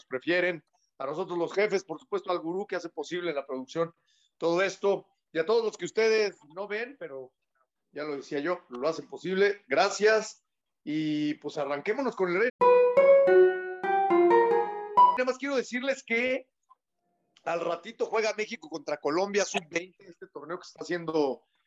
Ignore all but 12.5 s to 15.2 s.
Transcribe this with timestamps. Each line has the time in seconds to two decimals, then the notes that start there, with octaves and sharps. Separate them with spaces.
12.61 B4
12.97 C#5
13.27 F#4
13.83 G4
14.10 F4
14.30 A#4
14.51 G#4
14.97 B5